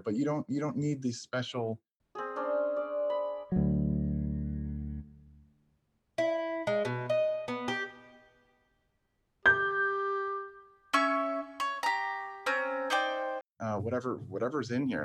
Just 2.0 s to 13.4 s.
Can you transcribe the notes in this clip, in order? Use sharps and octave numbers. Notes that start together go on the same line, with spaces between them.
C4 G#4
C#4 D4 C5
D5
B5
D2 F#3
E4
G#3
B2
D#5
B3
G4
G4 G6
C#4 C#5 E5 C#6
C#5
G4 A#5
C4 C#4 A#5
D#4 C5 D5 G5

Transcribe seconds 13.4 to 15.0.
uh, whatever whatever's in here.